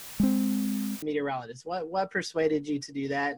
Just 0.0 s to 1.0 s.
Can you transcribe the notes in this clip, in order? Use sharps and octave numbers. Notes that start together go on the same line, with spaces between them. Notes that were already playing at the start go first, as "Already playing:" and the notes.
G#3 C4